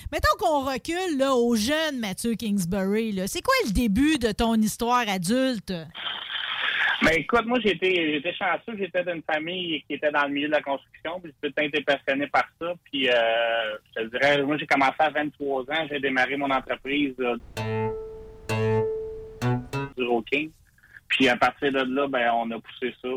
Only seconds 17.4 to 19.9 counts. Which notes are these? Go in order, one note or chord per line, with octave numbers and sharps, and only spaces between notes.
A2
A2
B2
C#3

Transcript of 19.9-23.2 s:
du Rocking. Puis à partir de là, ben on a poussé ça.